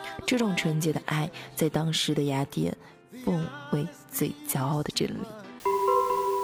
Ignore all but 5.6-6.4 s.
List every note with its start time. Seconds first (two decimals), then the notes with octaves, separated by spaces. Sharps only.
5.65 G4 B5
5.87 B4 C6
6.10 G4 B5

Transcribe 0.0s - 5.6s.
这种纯洁的爱在当时的雅典奉为最骄傲的真理。